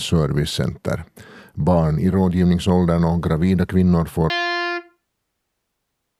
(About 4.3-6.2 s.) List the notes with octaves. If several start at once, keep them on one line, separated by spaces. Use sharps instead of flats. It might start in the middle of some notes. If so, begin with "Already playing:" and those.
Already playing: F4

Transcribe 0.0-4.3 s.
servicecenter. Barn i rådgivningsåldern och gravida kvinnor får